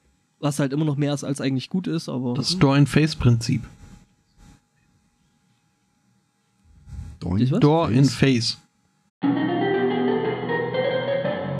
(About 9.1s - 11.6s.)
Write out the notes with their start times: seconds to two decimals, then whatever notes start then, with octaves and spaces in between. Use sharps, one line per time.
9.23 E2 B2 C#4
9.36 D#4
9.48 F4
9.61 G4
9.74 E2 G4
9.77 B2
9.90 G#4
10.08 A4
10.24 E2 B2 G#4
10.49 A#4
10.74 E2 B2 C5
10.84 C#5
10.91 C5
11.08 C#5
11.24 F#2 C#3 D5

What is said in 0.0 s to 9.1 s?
was halt immer noch mehr ist, als eigentlich gut ist, aber Das Door-in-Face-Prinzip. Doing. Ich was? Door in Face.